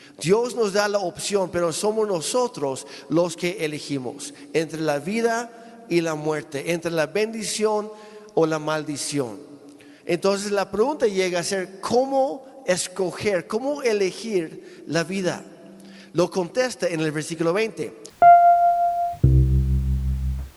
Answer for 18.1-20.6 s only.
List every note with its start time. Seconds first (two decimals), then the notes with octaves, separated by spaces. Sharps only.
18.22 F5
19.24 C2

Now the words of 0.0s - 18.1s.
Dios nos da la opción, pero somos nosotros los que elegimos entre la vida y la muerte, entre la bendición o la maldición. Entonces la pregunta llega a ser, ¿cómo escoger, cómo elegir la vida? Lo contesta en el versículo 20.